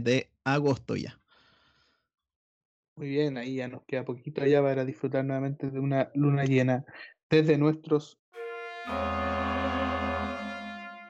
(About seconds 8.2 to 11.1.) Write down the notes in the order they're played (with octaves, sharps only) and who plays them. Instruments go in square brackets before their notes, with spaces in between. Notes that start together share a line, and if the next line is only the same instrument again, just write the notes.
[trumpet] F4 [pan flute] A#4
[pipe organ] E2 D#6 [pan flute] G#3 [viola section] C4 C#5